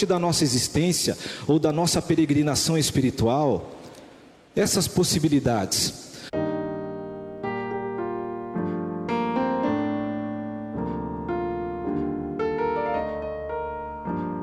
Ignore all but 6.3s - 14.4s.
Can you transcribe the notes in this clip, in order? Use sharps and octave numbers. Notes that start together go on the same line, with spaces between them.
G2 D#3 G3 A#3 D#4
A#2 G3 A#3 G4
G4
F4
G2 F3 A3
A#3
C4
A2 A3 D4
D2 C3 F3 A#3
F4
D#2 D3 G3
A4
A#4
D5
F5
D2 D3 A3 D#5
D#5
A#4
G2 F3 A#3